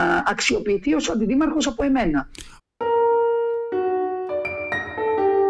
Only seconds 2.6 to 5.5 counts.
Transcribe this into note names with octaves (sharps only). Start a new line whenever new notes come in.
A#4
F#4
D5
D7
A#6
A4
G4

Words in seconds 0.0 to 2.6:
αξιοποιηθεί ως αντιδήμαρχος από εμένα.